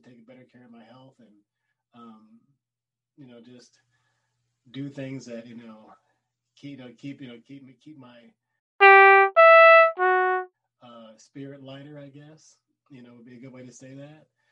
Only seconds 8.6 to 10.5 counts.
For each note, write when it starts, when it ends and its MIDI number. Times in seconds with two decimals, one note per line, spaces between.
8.82 9.25 67
9.37 9.88 76
10.00 10.41 66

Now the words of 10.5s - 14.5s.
uh, spirit lighter I guess you know would be a good way to say that